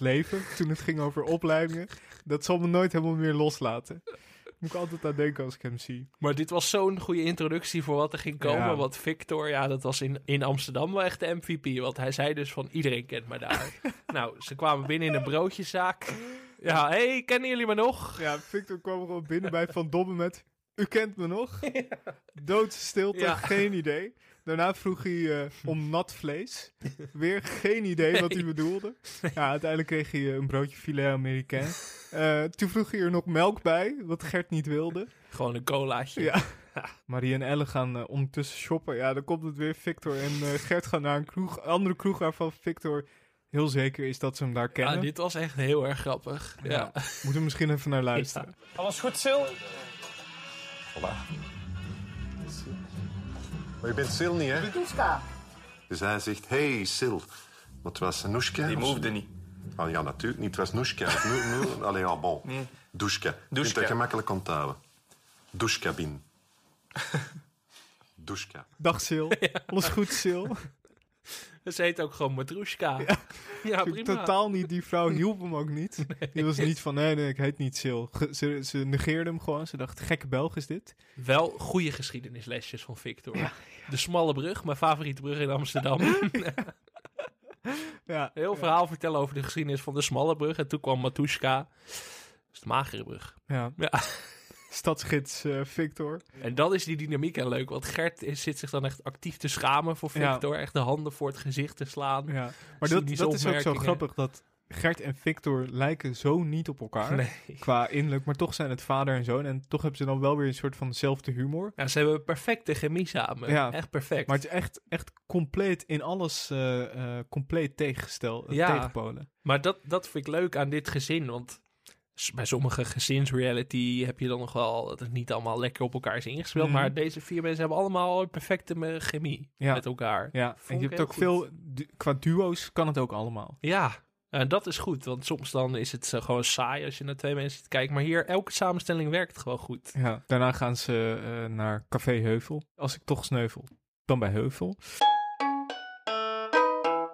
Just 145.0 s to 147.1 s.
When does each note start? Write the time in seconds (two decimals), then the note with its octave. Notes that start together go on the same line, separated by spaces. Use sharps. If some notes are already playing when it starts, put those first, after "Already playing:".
145.01 G#5
145.40 C#4
145.70 F#5
146.07 A3
146.53 D#4 B4 D#5
146.84 E3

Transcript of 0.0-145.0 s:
Leven. Toen het ging over opleidingen. Dat zal me nooit helemaal meer loslaten. Moet ik altijd aan denken als ik hem zie. Maar dit was zo'n goede introductie voor wat er ging komen. Ja. Want Victor, ja, dat was in, in Amsterdam wel echt de MVP. Want hij zei dus van, iedereen kent mij daar. nou, ze kwamen binnen in een broodjeszaak. Ja, hé, hey, kennen jullie me nog? Ja, Victor kwam gewoon binnen bij Van Dobben met... U kent me nog? Doodse stilte, Ja. geen idee. Daarna vroeg hij eh, om nat vlees. Weer geen idee wat hij bedoelde. Ja, uiteindelijk kreeg hij eh, een broodje filet américain. Eh, toen vroeg hij er nog melk bij, wat Gert niet wilde. Gewoon een colaatje. Ja. Marie en Elle gaan eh, ondertussen shoppen. Ja, dan komt het weer. Victor en Gert gaan naar een kroeg, andere kroeg waarvan Victor heel zeker is dat ze hem daar Ja, kennen. dit was echt heel erg grappig. Ja. Ja. Moeten we misschien even naar luisteren. Alles goed, Sil? Maar je bent Sil niet, hè? Toeska. Dus hij zegt, hey Sil. Maar het was Noeska. Die movede niet. Ah, ja, natuurlijk niet. Het was Noeska. Allee, ja, bon. Douchka. Je kunt dat gemakkelijk onthouden. Douchkabine. Douchka. Dag Sil. Alles goed Sil? Ze heet ook gewoon Matrushka. Ja, Ik prima. Totaal niet, die vrouw hielp hem ook niet. Die was niet van, nee, nee, ik heet niet Sil. Ze, ze negeerde hem gewoon. Ze dacht, gekke Belg is dit. Wel goede geschiedenislesjes van Victor. De smalle brug, mijn favoriete brug in Amsterdam. Ja, Heel verhaal vertellen over de geschiedenis van de smalle brug. En toen kwam Matushka. Dat is de magere brug. ja. Ja. Stadsgids eh, Victor. En dan is die dynamiek heel leuk. Want Gert is, zit zich dan echt actief te schamen voor Ja. Victor. Echt de handen voor het gezicht te slaan. Ja. Maar dat, dat is ook zo grappig dat Gert en Victor lijken zo niet op elkaar. Nee. Qua innerlijk, maar toch zijn het vader en zoon. En toch hebben ze dan wel weer een soort van dezelfde humor. Ja, ze hebben perfecte chemie samen. Ja. Echt perfect. Maar het is echt, echt compleet in alles eh, eh, compleet tegenstel, Ja. tegenpolen. Maar dat, dat vind ik leuk aan dit gezin, want bij sommige gezinsreality heb je dan nog wel dat het niet allemaal lekker op elkaar is ingespeeld. Mhm. Maar deze vier mensen hebben allemaal perfecte chemie Ja. met elkaar. Ja, Vond en je hebt ook goed. veel, du- qua duo's kan het ook allemaal. Ja, en dat is goed, want soms dan is het gewoon saai als je naar twee mensen zit kijken. Maar hier, elke samenstelling werkt gewoon goed. Ja, daarna gaan ze eh, naar Café Heuvel. Als ik toch sneuvel, dan bij Heuvel.